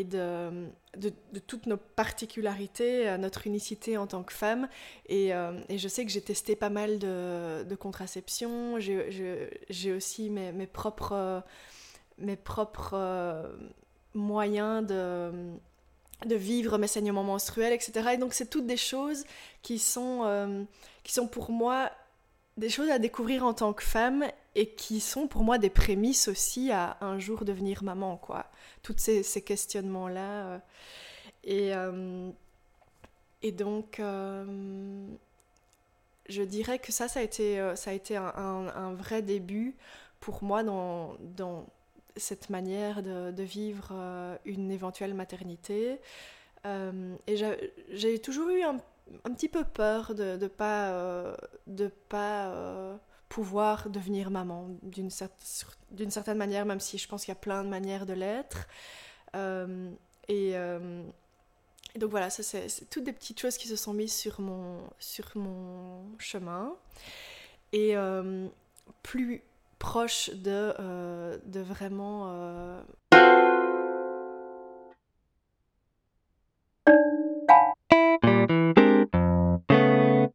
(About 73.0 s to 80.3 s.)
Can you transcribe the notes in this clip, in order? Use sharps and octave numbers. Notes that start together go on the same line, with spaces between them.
C4 F4 F#4 A4 B4 C5
D4 D#4 C#5 D5
C#5 F5 F#5 G#5 A5 B5
E4
A#2 G3
E3
G#3 C4 D4 G4 A#4
F2
C#3 A3 B3